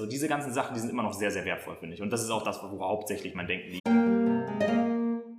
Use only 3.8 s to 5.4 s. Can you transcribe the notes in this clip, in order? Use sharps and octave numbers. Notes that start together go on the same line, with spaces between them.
A#3 G5
G3
C3
G#3
D#5
A#3 F5